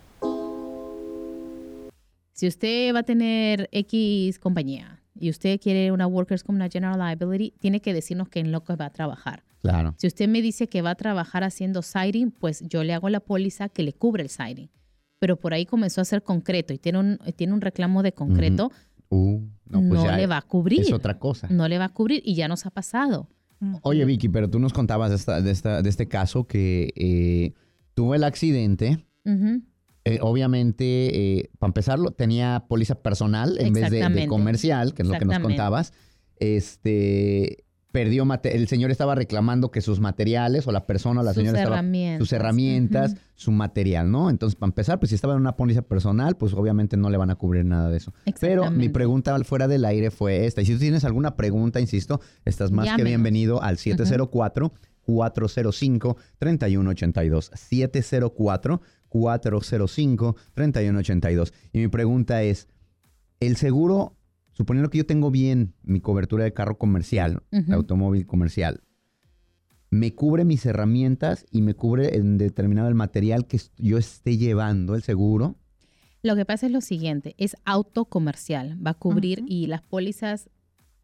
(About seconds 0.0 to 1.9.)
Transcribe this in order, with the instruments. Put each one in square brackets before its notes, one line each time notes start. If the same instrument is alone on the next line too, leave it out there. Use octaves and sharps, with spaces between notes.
[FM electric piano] C4 E4 G#4 C5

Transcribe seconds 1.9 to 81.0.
si usted va a tener X compañía y usted quiere una Workers como una General Liability, tiene que decirnos que en lo que va a trabajar. Claro. Si usted me dice que va a trabajar haciendo siding, pues yo le hago la póliza que le cubre el siding. Pero por ahí comenzó a ser concreto y tiene un, tiene un reclamo de concreto, Uh, no, no, pues ya le va a cubrir. Es otra cosa. No le va a cubrir y ya nos ha pasado. Oye, Vicky, pero tú nos contabas de, esta- de, esta- de este caso que eh, tuvo el accidente. Eh, obviamente, eh, para empezarlo, tenía póliza personal en vez de- comercial, que es lo que nos contabas. Este perdió el señor estaba reclamando que sus materiales o la persona o la Sus señora estaba herramientas. sus herramientas, Ujú. su material, ¿no? Entonces, para empezar, pues si estaba en una póliza personal, pues obviamente no le van a cubrir nada de eso. Pero mi pregunta fuera del aire fue esta. Y si tú tienes alguna pregunta, insisto, estás más que bienvenido al 704 405 3182 704 405 3182 Y mi pregunta es, el seguro, suponiendo que yo tengo bien mi cobertura de carro comercial, de automóvil comercial, me cubre mis herramientas y me cubre en determinado el material que yo esté llevando el seguro. Lo que pasa es lo siguiente, es autocomercial, va a cubrir y las pólizas,